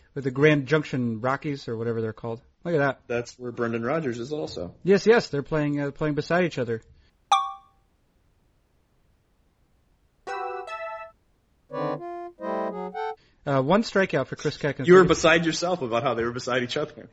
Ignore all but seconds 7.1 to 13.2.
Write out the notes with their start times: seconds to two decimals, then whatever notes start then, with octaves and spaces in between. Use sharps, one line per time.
7.32 G5 C#6 D6
10.27 F#4 G4 B4 E6
10.67 E5 A5 E6
11.72 D3 D#3 C4 B4 C#5 D5
11.98 F4
12.40 G3 A3 E4 C5 D#5
12.69 F#3 G#4
12.94 A4 F#5 G5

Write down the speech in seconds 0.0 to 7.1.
with the Grand Junction Rockies or whatever they're called. Look at that. That's where Brendan Rodgers is also. Yes, yes, they're playing uh, playing beside each other.